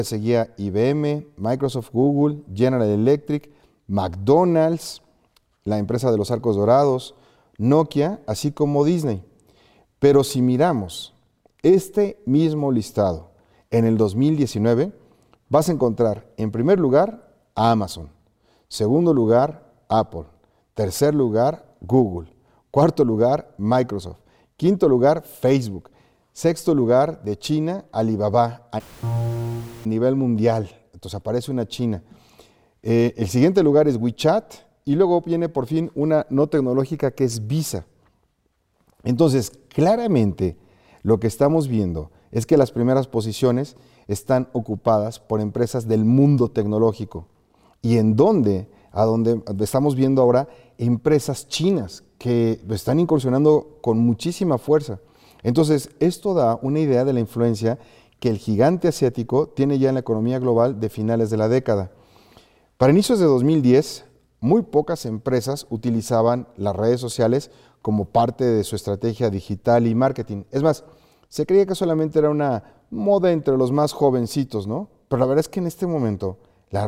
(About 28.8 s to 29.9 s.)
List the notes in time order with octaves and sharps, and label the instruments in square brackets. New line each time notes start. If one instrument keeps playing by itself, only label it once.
[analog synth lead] A#2